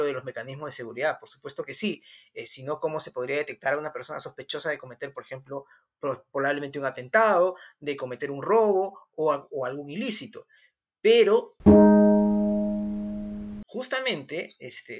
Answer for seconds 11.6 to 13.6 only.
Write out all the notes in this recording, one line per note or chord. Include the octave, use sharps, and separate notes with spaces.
G#3 D#4